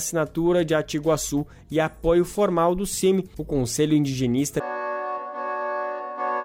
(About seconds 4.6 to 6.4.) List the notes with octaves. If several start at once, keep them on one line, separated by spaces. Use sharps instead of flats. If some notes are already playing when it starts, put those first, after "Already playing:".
Already playing: B3 D4 F#4 C#5
B3 D4 F#4 C#5
B3 D4 F#4 C#5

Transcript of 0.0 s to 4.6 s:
assinatura de Atiguaçu e apoio formal do CIMI, o Conselho Indigenista